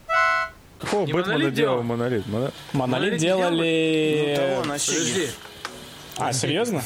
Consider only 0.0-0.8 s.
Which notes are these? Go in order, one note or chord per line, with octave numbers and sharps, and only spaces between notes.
E5 F#5 C6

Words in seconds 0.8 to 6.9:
Кого Не Бэтмена монолит делал монолит? Монолит, монолит делали... Ну, того, на Подожди. А, серьезно?